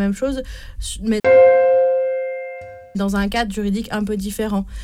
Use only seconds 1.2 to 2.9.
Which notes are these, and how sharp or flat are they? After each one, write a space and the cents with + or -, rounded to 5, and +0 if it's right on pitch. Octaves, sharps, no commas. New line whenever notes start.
C5 +0 F5 +15